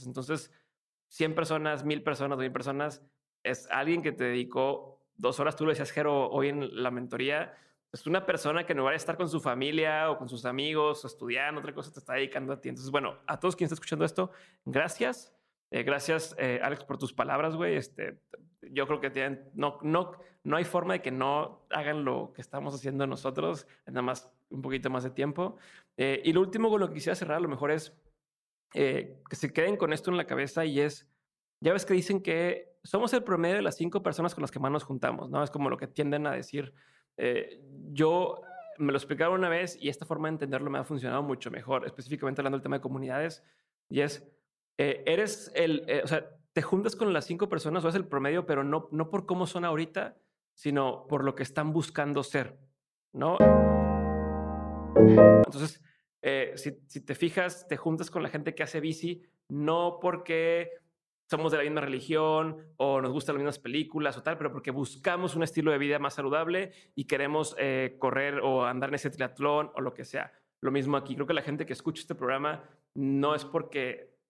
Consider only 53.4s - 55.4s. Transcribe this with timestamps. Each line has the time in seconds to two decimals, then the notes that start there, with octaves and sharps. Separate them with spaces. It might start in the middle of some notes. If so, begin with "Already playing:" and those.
Already playing: D#2 D#3 G#3 C5 D#5
54.96 A2 F#3 A3 A4 C#5
55.17 C5 D#5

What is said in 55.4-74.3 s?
Entonces, si, si, te fijas, te juntas con la gente que hace bici, no porque somos de la misma religión o nos gustan las mismas películas o tal, pero porque buscamos un estilo de vida más saludable y queremos eh, correr o andar en ese triatlón o lo que sea. Lo mismo aquí. Creo que la gente que escucha este programa no es porque